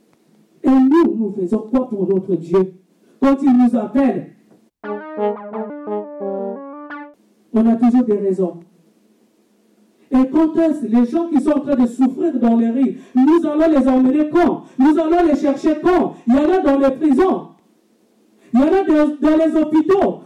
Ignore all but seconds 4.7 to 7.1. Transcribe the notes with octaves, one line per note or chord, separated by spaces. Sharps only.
G#3 D4
D#4
G#3 A#3
G#3
G#3 A3
D4
G#3 D#4
D4
G3 C#4
A#3
C#4
D4
D4